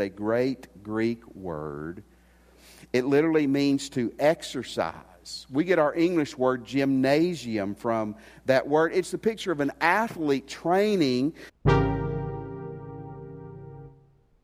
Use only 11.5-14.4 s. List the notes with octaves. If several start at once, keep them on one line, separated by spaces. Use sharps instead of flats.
G#1 C#3 E3 G4 A#4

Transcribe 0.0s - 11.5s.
a great Greek word. It literally means to exercise We get our English word gymnasium from that word. It's the picture of an athlete training